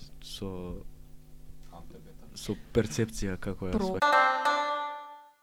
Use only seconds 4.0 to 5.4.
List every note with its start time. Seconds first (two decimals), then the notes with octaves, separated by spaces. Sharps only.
4.02 D4
4.12 C4
4.45 D4